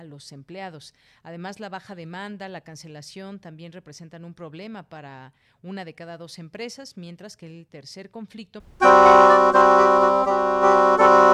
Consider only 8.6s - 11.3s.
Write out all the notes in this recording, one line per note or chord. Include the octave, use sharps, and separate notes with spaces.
G3 C4 F#4 G5
F#5
D5
G3 C4 F#4 C5
G4
F#4
G3 C4 F#4 G4
G4
G3 C4 F#4 A4